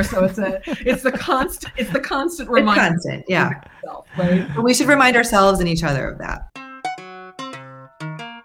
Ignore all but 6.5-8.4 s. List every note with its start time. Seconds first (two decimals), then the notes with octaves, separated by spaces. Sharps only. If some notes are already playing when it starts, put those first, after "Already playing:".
6.55 C4
6.85 F#5
6.98 F#3
7.39 C4
7.53 C3
8.00 D#3
8.19 A#3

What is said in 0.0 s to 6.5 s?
So it's a it's the constant it's the constant reminder. It's constant, yeah. right? But we should remind ourselves and each other of that.